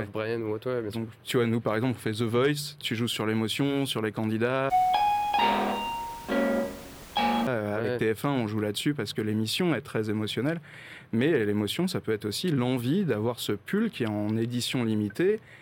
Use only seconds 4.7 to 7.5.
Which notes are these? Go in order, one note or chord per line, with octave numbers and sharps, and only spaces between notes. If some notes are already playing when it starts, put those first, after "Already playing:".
Already playing: F#5
G#5
G#5
C#2 B2 G#3 B3 A#5
G#2 F#3 A#3 C#4
G#2 F#3 A#3 G#5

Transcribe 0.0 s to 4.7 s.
love brand ou autre. ouais, bien sûr. Donc, tu vois, nous, par exemple, on fait The Voice, tu joues sur l'émotion, sur les candidats.